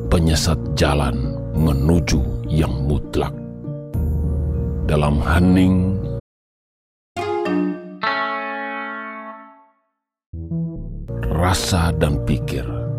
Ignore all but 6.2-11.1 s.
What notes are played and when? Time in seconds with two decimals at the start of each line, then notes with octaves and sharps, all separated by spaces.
7.17 F4 G4 G#4
7.45 F#3 D4 D#4
8.03 A3 C#4
10.33 E2
10.51 E3
10.76 D1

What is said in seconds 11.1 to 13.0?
rasa, dan pikir.